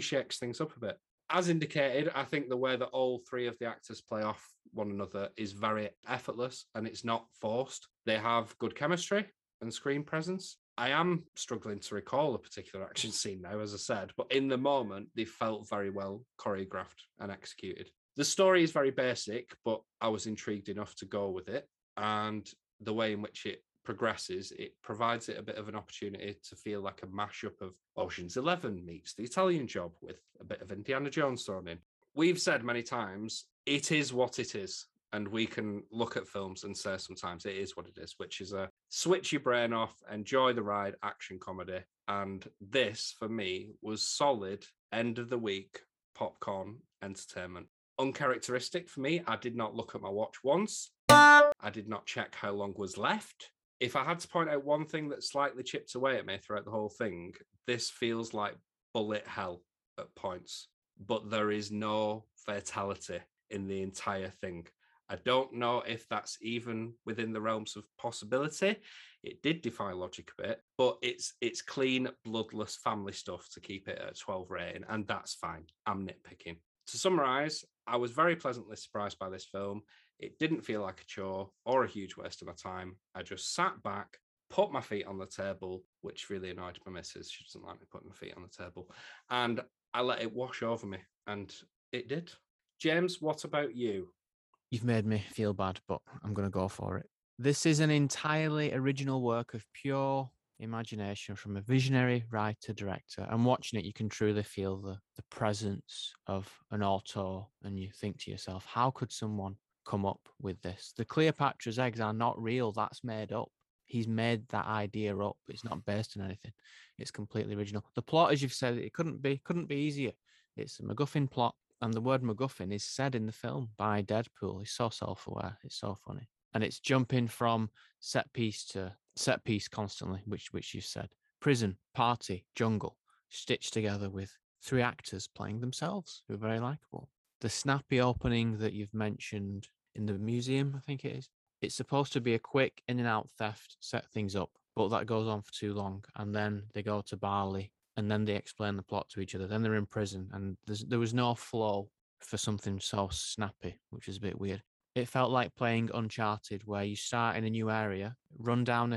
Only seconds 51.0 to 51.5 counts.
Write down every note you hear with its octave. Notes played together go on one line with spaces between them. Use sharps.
D4